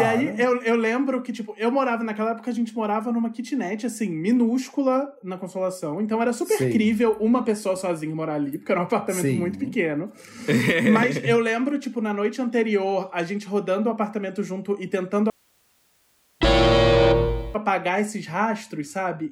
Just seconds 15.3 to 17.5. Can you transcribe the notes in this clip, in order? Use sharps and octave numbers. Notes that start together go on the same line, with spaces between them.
G#1 A#2 E4 C#5